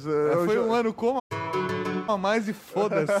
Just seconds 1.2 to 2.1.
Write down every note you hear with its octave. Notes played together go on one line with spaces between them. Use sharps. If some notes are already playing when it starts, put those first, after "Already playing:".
C#3 E3
D3 F#3
D3 F#3
D3 F#3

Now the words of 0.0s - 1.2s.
uh, Foi um ano como